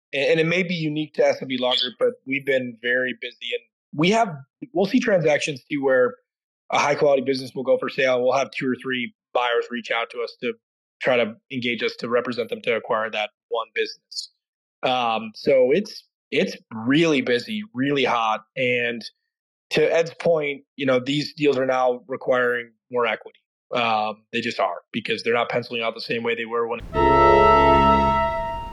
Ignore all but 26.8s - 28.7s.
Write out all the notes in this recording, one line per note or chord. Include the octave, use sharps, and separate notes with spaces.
C#2 A4 E5 A#5